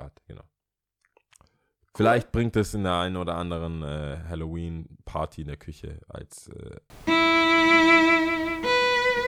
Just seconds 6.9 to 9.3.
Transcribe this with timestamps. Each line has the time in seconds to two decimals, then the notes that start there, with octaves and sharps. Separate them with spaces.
7.08 E4
8.65 B4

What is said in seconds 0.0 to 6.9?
hat. Genau. Vielleicht bringt es in der einen oder anderen äh, Halloween-Party in der Küche als, äh,